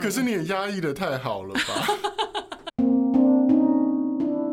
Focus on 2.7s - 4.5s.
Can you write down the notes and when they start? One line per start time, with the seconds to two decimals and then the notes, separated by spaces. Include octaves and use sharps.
2.79 A#3 C4
3.14 C4 D4
3.49 C#4 D#4
4.20 D4 E4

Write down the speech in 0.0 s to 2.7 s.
哎， 可是你也压抑的太好了吧？